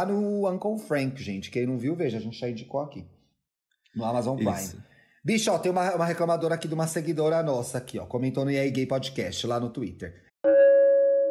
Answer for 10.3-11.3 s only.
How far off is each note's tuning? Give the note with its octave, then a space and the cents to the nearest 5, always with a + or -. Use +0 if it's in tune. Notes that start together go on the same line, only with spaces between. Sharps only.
D#4 +45 C#5 +0